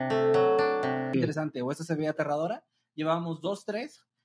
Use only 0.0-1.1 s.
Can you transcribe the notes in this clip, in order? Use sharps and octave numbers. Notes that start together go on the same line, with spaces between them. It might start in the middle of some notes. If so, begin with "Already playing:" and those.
Already playing: C3 D4
A3
F#3
D4
C3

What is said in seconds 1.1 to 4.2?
interesante o esta se ve aterradora, llevábamos dos, tres,